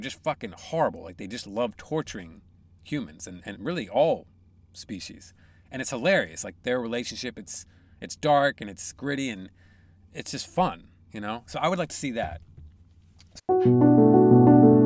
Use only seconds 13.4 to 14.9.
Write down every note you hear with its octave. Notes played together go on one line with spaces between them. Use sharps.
F#4
B2
D4
A3
F#4
B2
D4
A3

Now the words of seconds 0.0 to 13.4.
just fucking horrible. Like they just love torturing humans and, and really all species and it's hilarious. Like their relationship, it's it's dark and it's gritty and it's just fun, you know. So I would like to see that. As